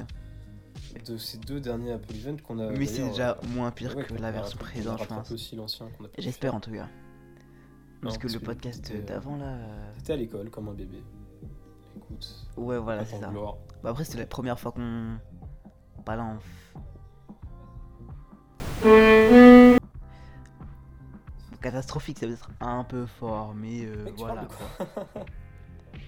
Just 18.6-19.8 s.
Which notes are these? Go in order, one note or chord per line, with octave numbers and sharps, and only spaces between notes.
A3
B3